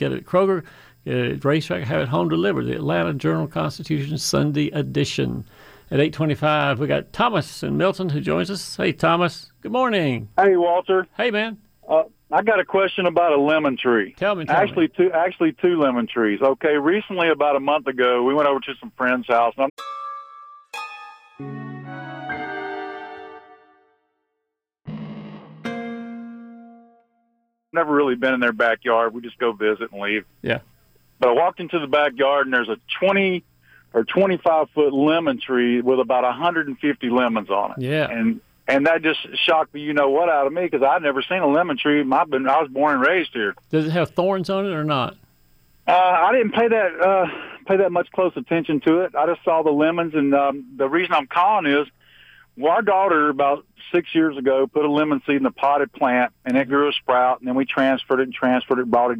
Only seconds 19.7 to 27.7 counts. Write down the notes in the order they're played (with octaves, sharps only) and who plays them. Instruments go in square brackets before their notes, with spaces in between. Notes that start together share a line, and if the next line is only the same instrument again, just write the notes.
[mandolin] C#5 D6 E6
G#5 A5 D#6
[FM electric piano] C#3 [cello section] A3 F#4
[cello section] C#4 E4 [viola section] D#4 F#5
[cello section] G4 A4 [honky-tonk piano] G6 C7
[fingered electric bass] D#3 G#3 A3
[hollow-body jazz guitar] A#3 C5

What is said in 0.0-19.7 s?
Get it at Kroger, get it at RaceTrac, have it home delivered. The Atlanta Journal Constitution Sunday edition. At 8.25, we got Thomas and Milton who joins us. Hey, Thomas. Good morning. Hey, Walter. Hey, man. Uh, I got a question about a lemon tree. Tell me. Tell actually, me. two actually two lemon trees. Okay, recently about a month ago, we went over to some friend's house, and I've